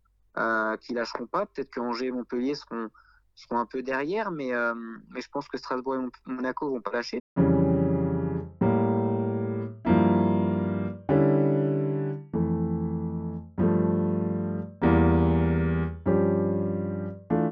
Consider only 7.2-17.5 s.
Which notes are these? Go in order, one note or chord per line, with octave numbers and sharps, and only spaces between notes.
F2 C#3 E3 G3 C#4
A2 G3 A#3
G2 F3 A#3 E4
D3 G3 C#4 E4
F2 E3 A3
G2 F3 A3
E2 E3 G3 A#3
G2 F3 C#4 G4
E3 A3 D4 F4